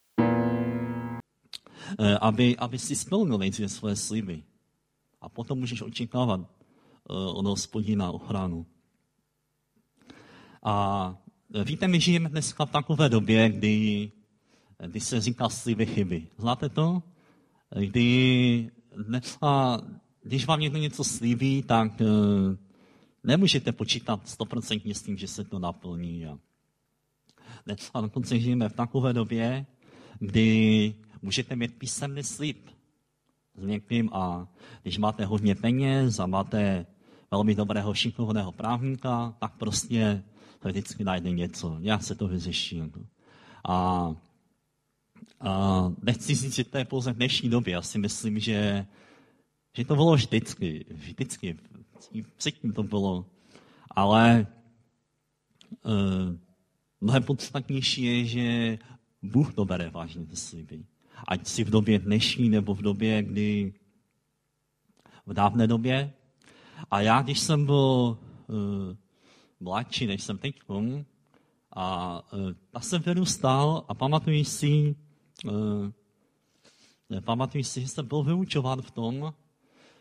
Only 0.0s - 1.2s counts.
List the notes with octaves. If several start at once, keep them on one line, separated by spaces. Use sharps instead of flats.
E2 A#2 B3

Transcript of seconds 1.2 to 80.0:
eh, aby, aby si splnil nejdříve svoje sliby. A potom můžeš očekávat eh, od hospodina ochranu. A víte, my žijeme dneska v takové době, kdy, kdy se říká sliby chyby. Znáte to? Kdy dneska, když vám někdo něco slíbí, tak uh, nemůžete počítat stoprocentně s tím, že se to naplní. A dneska dokonce žijeme v takové době, kdy můžete mít písemný slib s někým a když máte hodně peněz a máte velmi dobrého šikovného právníka, tak prostě vždycky najde něco, nějak se to vyřeší. A, a nechci říct, že to je pouze v dnešní době. Já si myslím, že, že to bylo vždycky, vždycky, předtím to bylo, ale uh, mnohem podstatnější je, že Bůh to bere vážně ty sliby. Ať si v době dnešní nebo v době, kdy v dávné době. A já, když jsem byl uh, mladší, než jsem teď, a uh, tak jsem vyrůstal a pamatuji si, uh, pamatuji si, že jsem byl vyučován v tom,